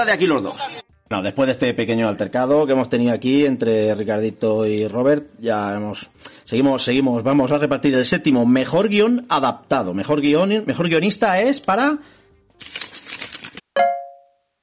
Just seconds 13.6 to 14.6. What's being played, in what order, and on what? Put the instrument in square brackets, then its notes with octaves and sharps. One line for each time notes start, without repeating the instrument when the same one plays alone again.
[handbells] C#5 F5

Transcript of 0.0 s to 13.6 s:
de aquí los dos. No, después de este pequeño altercado que hemos tenido aquí entre Ricardito y Robert, ya hemos... Seguimos, seguimos, vamos a repartir el séptimo. Mejor guion adaptado. Mejor guion, mejor guionista es para...